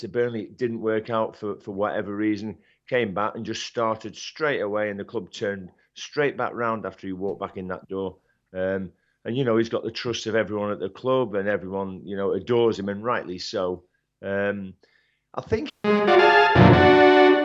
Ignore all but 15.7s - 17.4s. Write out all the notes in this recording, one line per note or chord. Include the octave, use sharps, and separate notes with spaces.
G#3
F4 F#4 D5
G#4 F5 A5
F#2 A#2 D3 E3 F3
D4 F#4